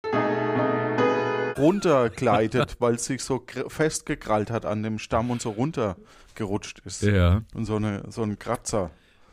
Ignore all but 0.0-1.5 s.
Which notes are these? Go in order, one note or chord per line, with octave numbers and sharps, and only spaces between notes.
A4
B2 A3 D#4 G#4
B2 A3 D#4
B2 A3 G#4 B4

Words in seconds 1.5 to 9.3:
runtergleitet, weil es sich so festgekrallt hat an dem Stamm und so runtergerutscht ist. Ja. Und so, eine, so ein Kratzer.